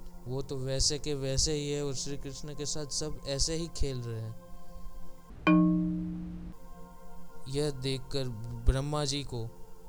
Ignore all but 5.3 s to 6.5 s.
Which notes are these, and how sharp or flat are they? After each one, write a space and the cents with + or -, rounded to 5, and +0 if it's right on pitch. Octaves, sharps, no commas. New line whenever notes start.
F3 +5 D#4 +0